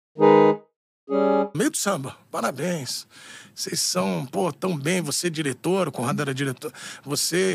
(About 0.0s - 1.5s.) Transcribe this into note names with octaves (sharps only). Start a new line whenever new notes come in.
D#3 G#3 D#4 G#4 B4
G3 C#4 G#4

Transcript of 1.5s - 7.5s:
meio do samba, parabéns. Vocês são, pô, tão bem. Você diretor, o Conrado era diretor. Você